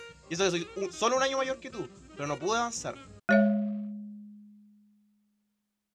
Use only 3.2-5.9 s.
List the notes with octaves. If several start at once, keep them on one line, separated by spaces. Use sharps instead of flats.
G#3 C#5 E5